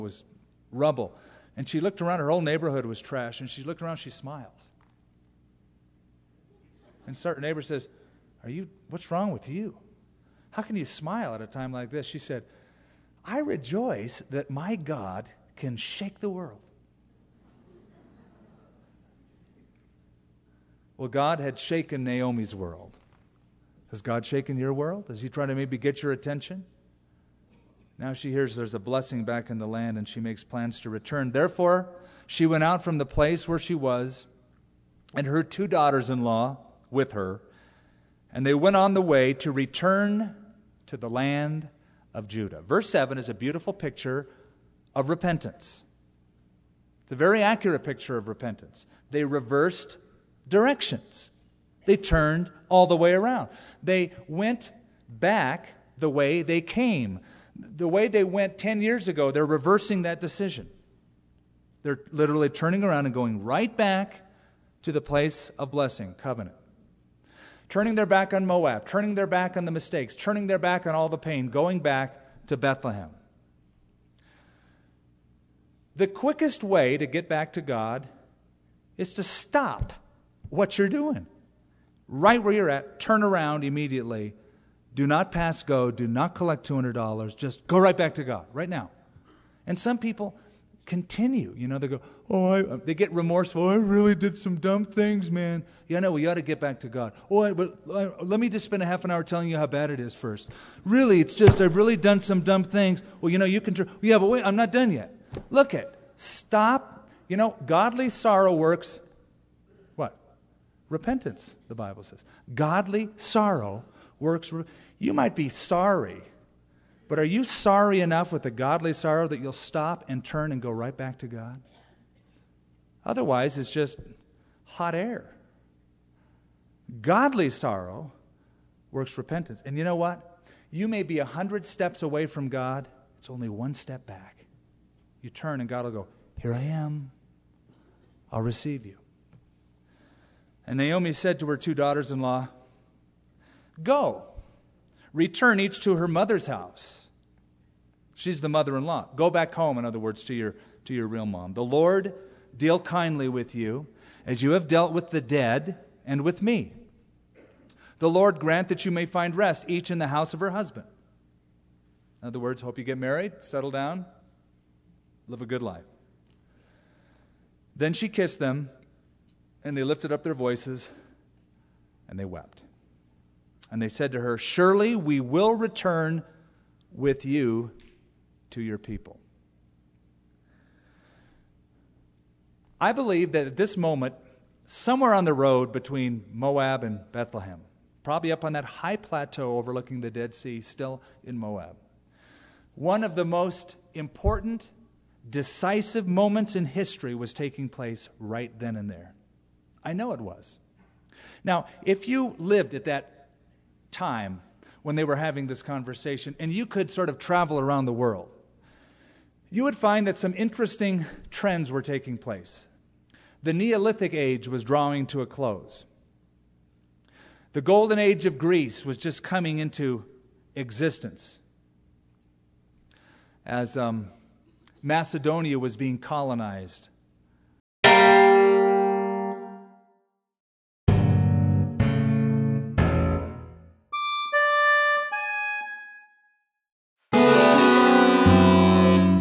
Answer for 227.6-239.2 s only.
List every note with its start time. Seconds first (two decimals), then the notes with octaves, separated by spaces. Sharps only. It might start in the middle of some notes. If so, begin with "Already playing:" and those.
227.84 G3 A#3
230.88 G2 A#2 D3 F#3
231.79 A2 C#3 A3
232.77 A1 E2 B2
233.93 D6
234.33 D5
235.12 G#5
237.13 C#2 A3 B3 G#4 B4
237.34 F#4 D5
237.54 C#4 F#4
237.75 C4
238.26 F#2 E4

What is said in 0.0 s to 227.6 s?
was rubble. And she looked around, her whole neighborhood was trash. And she looked around, she smiles. And her neighbor says, Are you, what's wrong with you? How can you smile at a time like this? She said, I rejoice that my God can shake the world. Well, God had shaken Naomi's world. Has God shaken your world? Is He trying to maybe get your attention? Now she hears there's a blessing back in the land and she makes plans to return. Therefore, she went out from the place where she was and her two daughters in law with her, and they went on the way to return to the land of Judah. Verse 7 is a beautiful picture of repentance. It's a very accurate picture of repentance. They reversed directions. They turned all the way around. They went back the way they came. The way they went 10 years ago, they're reversing that decision. They're literally turning around and going right back to the place of blessing, covenant. Turning their back on Moab, turning their back on the mistakes, turning their back on all the pain, going back to Bethlehem. The quickest way to get back to God is to stop what you're doing right where you're at, turn around immediately. Do not pass go. Do not collect $200. Just go right back to God, right now. And some people continue. You know, they go, oh, I, they get remorseful. I really did some dumb things, man. Yeah, no, we ought to get back to God. Oh, I, but uh, let me just spend a half an hour telling you how bad it is first. Really, it's just I've really done some dumb things. Well, you know, you can. Tr- yeah, but wait, I'm not done yet. Look at, stop. You know, godly sorrow works repentance, the Bible says. Godly sorrow works. Re- you might be sorry, but are you sorry enough with the godly sorrow that you'll stop and turn and go right back to God? Otherwise, it's just hot air. Godly sorrow works repentance. And you know what? You may be a hundred steps away from God, it's only one step back. You turn, and God will go, Here I am. I'll receive you. And Naomi said to her two daughters in law, Go, return each to her mother's house. She's the mother in law. Go back home, in other words, to your, to your real mom. The Lord deal kindly with you as you have dealt with the dead and with me. The Lord grant that you may find rest, each in the house of her husband. In other words, hope you get married, settle down, live a good life. Then she kissed them and they lifted up their voices and they wept. And they said to her, Surely we will return with you to your people. I believe that at this moment, somewhere on the road between Moab and Bethlehem, probably up on that high plateau overlooking the Dead Sea, still in Moab, one of the most important decisive moments in history was taking place right then and there. I know it was. Now, if you lived at that time when they were having this conversation and you could sort of travel around the world, you would find that some interesting trends were taking place. The Neolithic age was drawing to a close. The golden age of Greece was just coming into existence. As um, Macedonia was being colonized